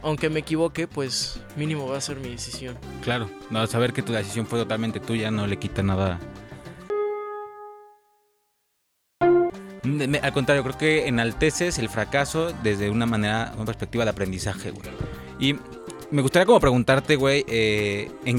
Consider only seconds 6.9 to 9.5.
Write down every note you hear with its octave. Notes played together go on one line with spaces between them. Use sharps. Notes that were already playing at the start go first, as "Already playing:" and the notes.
Already playing: G#4
F4